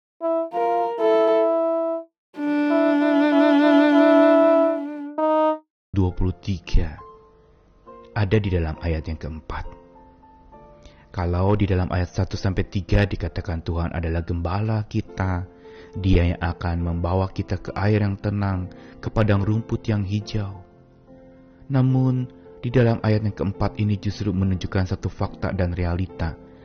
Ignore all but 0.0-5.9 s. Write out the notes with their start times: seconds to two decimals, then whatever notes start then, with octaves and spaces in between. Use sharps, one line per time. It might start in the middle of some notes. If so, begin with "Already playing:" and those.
0.22 E4
0.53 F4 A#4
1.00 E4 A4
2.39 D4
2.70 E4
3.01 E4
3.32 E4
3.63 E4
3.93 E4
5.18 D#4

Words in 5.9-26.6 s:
23 ada di dalam ayat yang keempat. Kalau di dalam ayat 1 sampai 3 dikatakan Tuhan adalah gembala kita, dia yang akan membawa kita ke air yang tenang, ke padang rumput yang hijau. Namun, di dalam ayat yang keempat ini justru menunjukkan satu fakta dan realita